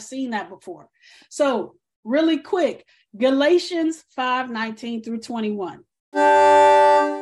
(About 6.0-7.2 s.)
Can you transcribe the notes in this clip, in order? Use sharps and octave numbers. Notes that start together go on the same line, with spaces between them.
D4 G4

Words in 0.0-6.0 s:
seen that before. So, really quick Galatians 5 19 through 21,